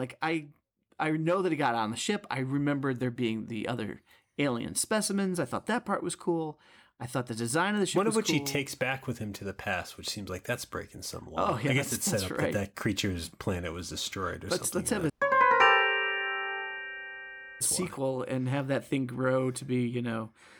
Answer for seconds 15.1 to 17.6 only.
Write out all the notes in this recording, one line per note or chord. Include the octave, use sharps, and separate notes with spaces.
C#5
C5
B4
A#4
G4 A4 G6 A#6 D7 F7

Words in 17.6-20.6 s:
sequel and have that thing grow to be, you know,